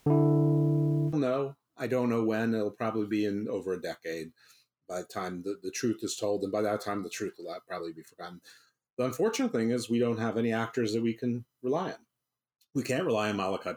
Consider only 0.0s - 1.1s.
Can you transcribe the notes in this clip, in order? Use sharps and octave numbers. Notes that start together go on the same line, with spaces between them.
D3 E4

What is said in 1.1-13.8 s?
know. I don't know when. It'll probably be in over a decade by the time the, the truth is told, and by that time the truth will probably be forgotten. The unfortunate thing is we don't have any actors that we can rely on. We can't rely on Malakai